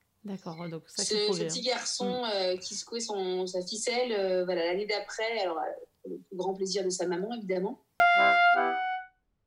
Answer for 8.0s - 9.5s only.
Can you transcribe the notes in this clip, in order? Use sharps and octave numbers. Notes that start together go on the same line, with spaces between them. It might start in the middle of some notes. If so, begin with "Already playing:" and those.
Already playing: F5
G3 C4 E4
B3 E4 G4 F#5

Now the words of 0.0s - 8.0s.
D'accord, donc ça ce, ce petit garçon mm. qui secouait son, sa ficelle, voilà, l'année d'après, alors le plus grand plaisir de sa maman, évidemment,